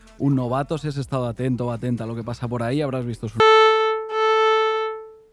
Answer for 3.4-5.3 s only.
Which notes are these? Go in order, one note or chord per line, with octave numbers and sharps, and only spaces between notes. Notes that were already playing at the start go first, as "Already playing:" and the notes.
Already playing: A4
A4